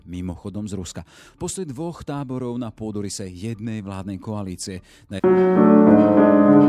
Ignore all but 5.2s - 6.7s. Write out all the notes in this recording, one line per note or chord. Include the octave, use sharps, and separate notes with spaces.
F#3
A3 D4
G#2
G#3 D4
D3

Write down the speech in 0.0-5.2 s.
mimochodom z Ruska. Posle dvoch táborov na pôdorise jednej vládnej koalície. Na